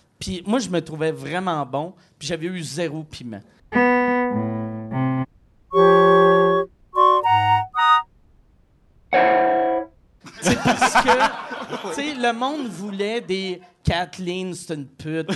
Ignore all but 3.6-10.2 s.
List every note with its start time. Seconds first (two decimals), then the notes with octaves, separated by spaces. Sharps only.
3.73 B3
4.30 A2
4.92 C3
5.73 F3 F4 G4 C#5 C#6
6.96 F#4 D5 C6 C#6
7.24 G#2 F#5 A#5
7.76 F#5 A#5 D#6
9.13 E4 C5 C#5 F#5